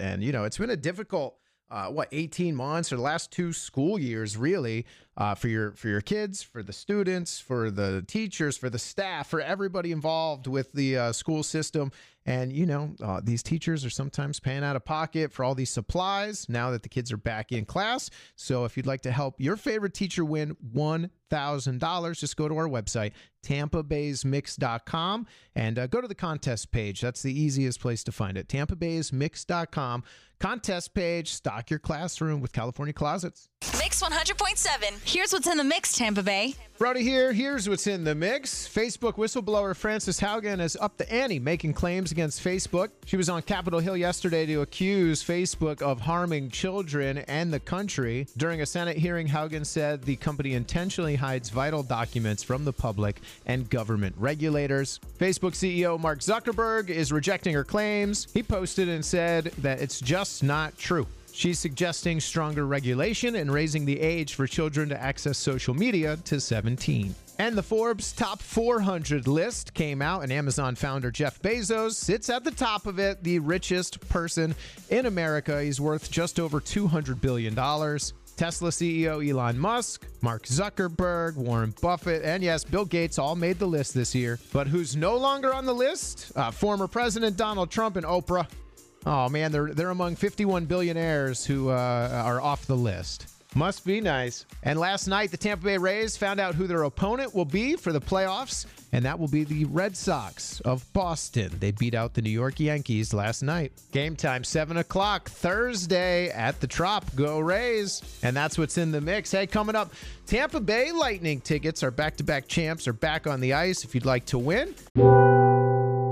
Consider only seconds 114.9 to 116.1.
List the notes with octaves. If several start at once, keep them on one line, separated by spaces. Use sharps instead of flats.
B2 C4 G4 B4